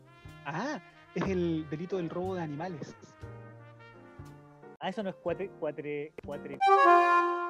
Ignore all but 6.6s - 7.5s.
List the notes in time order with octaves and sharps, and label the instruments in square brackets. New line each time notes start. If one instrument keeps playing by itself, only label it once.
[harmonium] G5
G4
C#5
F4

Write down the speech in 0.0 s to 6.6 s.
Ah, es el delito del robo de animales. Ah, eso no es cuatre, cuatre,